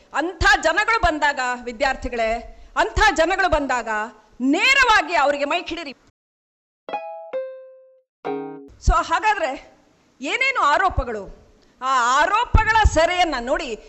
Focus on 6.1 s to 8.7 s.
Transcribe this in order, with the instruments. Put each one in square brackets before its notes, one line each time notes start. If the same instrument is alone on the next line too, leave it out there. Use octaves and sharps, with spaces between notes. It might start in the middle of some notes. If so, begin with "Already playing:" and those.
[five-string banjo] E5 G#5
C5
[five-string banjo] D#3 G5 [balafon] C#4 G#4 F#5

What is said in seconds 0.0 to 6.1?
ಅಂಥ ಜನಗಳು ಬಂದಾಗ, ವಿದ್ಯಾರ್ಥಿಗಳೇ, ಅಂಥ ಜನಗಳು ಬಂದಾಗ ನೇರವಾಗಿ ಅವರಿಗೆ ಮೈಕ್ ಹಿಡಿರಿ